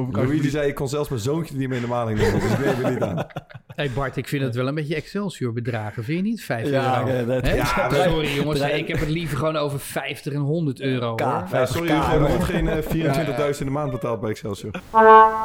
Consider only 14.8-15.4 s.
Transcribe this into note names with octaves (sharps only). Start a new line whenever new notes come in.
A3